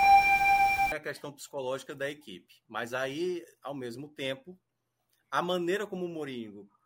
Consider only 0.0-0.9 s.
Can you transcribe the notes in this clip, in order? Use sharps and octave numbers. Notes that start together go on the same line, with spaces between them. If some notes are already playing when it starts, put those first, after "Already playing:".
Already playing: G5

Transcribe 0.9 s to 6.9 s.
a questão psicológica da equipe. Mas aí, ao mesmo tempo, a maneira como o Mourinho,